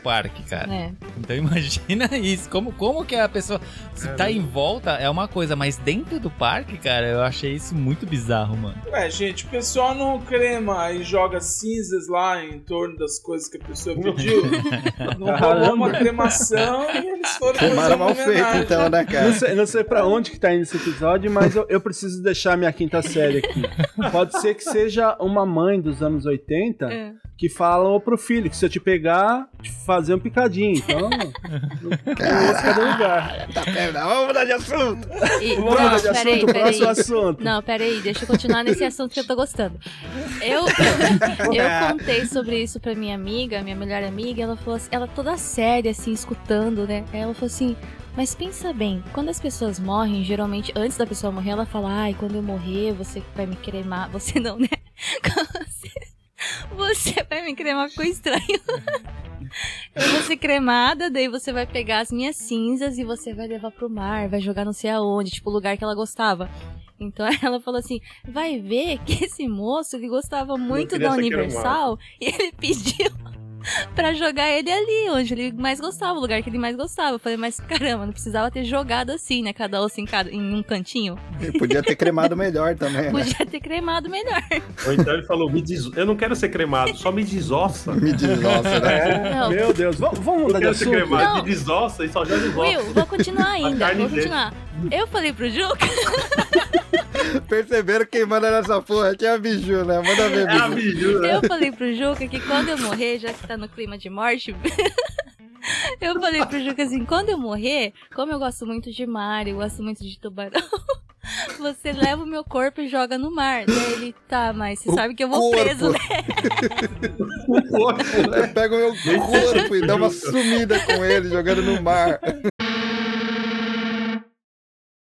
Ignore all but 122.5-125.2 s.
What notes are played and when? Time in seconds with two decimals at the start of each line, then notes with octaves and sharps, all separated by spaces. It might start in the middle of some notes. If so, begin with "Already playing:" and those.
122.60 A3 A#3